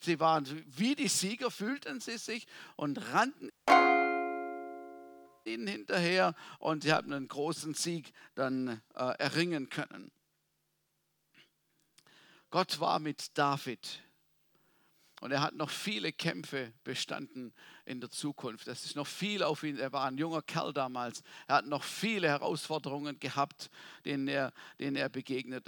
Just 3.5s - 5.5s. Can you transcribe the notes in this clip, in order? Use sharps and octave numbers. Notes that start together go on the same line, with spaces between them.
C#3 F4 F#5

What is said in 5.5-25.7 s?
ihnen hinterher und sie haben einen großen Sieg dann äh, erringen können. Gott war mit David und er hat noch viele Kämpfe bestanden in der Zukunft. Es ist noch viel auf ihn. Er war ein junger Kerl damals. Er hat noch viele Herausforderungen gehabt, denen er, denen er begegnet